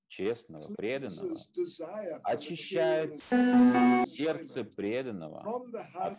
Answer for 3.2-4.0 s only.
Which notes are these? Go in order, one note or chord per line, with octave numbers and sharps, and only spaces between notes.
B3
B2
F#4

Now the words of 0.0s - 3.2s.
честного, преданного, очищает